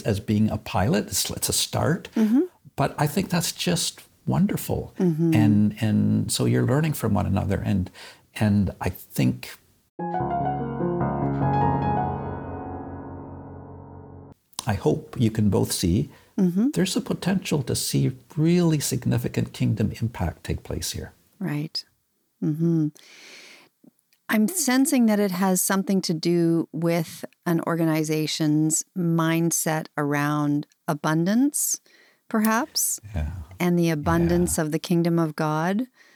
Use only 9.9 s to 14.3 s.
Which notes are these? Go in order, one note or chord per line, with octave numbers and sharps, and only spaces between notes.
F3 G#5
F#5
C#2
F5
C#3
F#5
A#3
F3
C#2
C#3
F#1 G#5
G#5
F2 A#5
G#3 G#5
F#5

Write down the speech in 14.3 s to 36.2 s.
I hope you can both see mm-hmm. there's a potential to see really significant kingdom impact take place here. Right. Mm-hmm. I'm sensing that it has something to do with an organization's mindset around abundance, perhaps, yeah. and the abundance yeah. of the kingdom of God